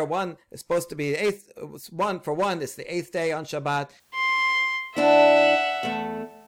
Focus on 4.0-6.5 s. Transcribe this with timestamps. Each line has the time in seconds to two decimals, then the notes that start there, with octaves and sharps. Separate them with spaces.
4.15 C6
4.96 D2 D4 E4 E5 F#5
5.83 E2 A3